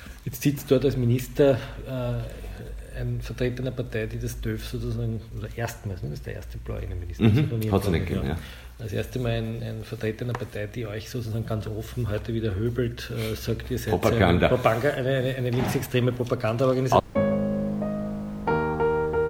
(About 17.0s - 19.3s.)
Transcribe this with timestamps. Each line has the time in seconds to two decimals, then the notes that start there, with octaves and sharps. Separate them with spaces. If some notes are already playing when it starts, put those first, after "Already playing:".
17.15 G#1 G#2 D#3 C#5
17.31 C#5
17.82 D#5
18.47 D#2 D#3 A#3 A#4
18.80 A#4
19.13 A#4